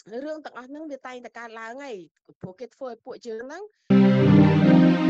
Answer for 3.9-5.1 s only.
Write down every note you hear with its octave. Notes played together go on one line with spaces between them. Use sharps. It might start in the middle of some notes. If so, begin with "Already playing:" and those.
Already playing: C3 G3 C4
G2 D#3 G3 D4
F3 C4 D#4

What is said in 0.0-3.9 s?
រឿងទាំងអស់ហ្នឹងវាតែងតែកើតឡើងហើយព្រោះគេធ្វើឲ្យពួកយើងហ្នឹង